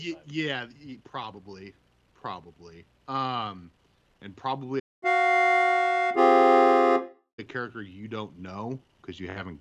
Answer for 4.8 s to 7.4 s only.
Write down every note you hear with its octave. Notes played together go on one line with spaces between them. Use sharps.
F#4 F5
C4 F4 G4 G#4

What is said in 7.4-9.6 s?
a character you don't know because you haven't